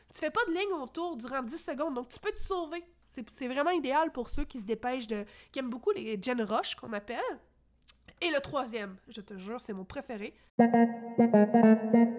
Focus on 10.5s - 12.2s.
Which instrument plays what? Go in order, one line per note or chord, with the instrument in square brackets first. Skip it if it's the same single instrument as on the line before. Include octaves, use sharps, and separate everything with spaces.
[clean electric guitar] A#3
A#3
A#3
G#3
A#3
A3
A#3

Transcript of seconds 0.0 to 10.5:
tu fais pas de ligne autour durant 10 secondes, donc tu peux te sauver. C'est vraiment idéal pour ceux qui se dépêchent de. qui aiment beaucoup les Gen Rush qu'on appelle. Et le troisième, je te jure, c'est mon préféré,